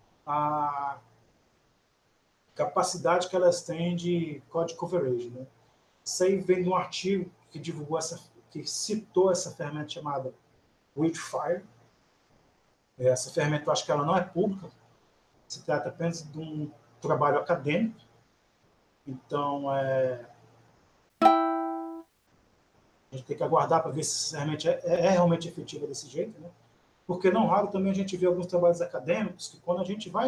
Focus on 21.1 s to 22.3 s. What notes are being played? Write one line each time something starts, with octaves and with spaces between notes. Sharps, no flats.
E4 G5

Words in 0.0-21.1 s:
a capacidade que elas têm de code coverage. Né? Isso aí vem de um artigo que divulgou essa, que citou essa ferramenta chamada Wildfire. Essa ferramenta, eu acho que ela não é pública, se trata apenas de um trabalho acadêmico. Então, é,